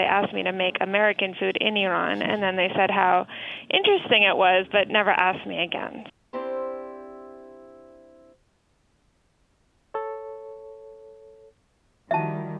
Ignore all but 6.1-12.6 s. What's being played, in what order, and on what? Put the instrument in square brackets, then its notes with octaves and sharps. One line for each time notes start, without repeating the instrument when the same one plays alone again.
[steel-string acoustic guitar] C4 D4 E4 G4 C5
[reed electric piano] A4 C#5
[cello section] D#3 G3 [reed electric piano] F3 E4 F#4 [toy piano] E5 A5